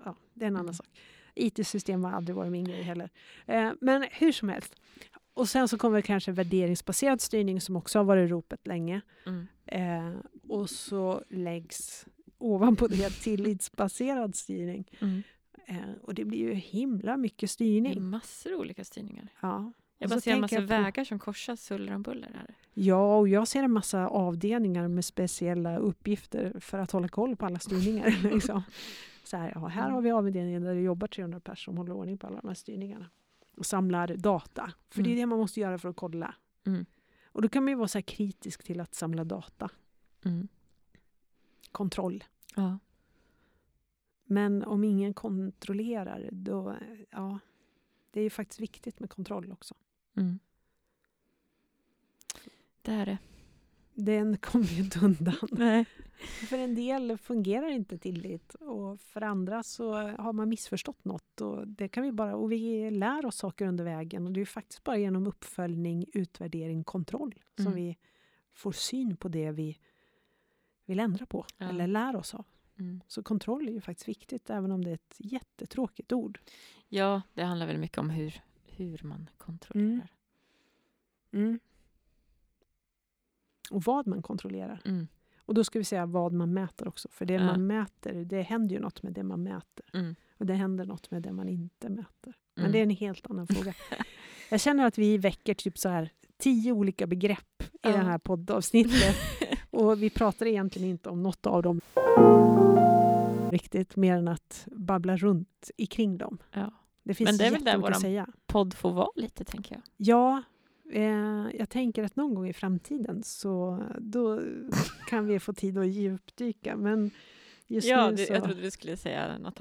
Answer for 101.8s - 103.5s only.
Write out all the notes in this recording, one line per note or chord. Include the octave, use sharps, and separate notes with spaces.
C5
A#4
A#2 F3 G#3 G#4
G4
F5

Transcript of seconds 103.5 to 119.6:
riktigt, mer än att babbla runt ikring dem. Ja. Det finns Men det är väl där säga. Podd får vara lite, tänker jag. Ja, eh, jag tänker att någon gång i framtiden så då kan vi få tid att djupdyka. Men just ja, nu så... jag trodde du skulle säga något